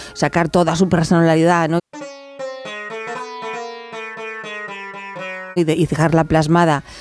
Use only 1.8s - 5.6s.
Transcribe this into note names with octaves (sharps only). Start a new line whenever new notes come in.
D4
C#4
C4
G#3
A3
A#3
B3
A3
A#3
A3
A3
G#3
G3
G3
F3
F#3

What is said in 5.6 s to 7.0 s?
y, de- dejarla plasmada